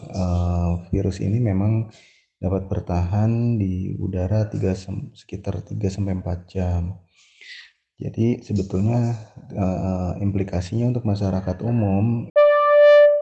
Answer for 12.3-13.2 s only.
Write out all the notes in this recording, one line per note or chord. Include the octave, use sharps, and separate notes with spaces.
D5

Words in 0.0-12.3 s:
uh, virus ini memang dapat bertahan di udara 3, sekitar 3 sampai 4 jam. Jadi sebetulnya uh, implikasinya untuk masyarakat umum,